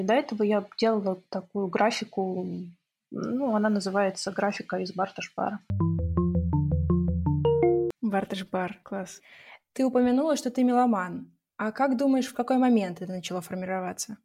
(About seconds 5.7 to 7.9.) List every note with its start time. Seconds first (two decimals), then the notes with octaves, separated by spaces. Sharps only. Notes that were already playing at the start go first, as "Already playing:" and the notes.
Already playing: G2
5.80 E3
5.99 E2
6.17 F3
6.35 E2
6.53 D3
6.72 E2
6.90 F3
7.08 E2
7.26 D3
7.45 A#4
7.63 F4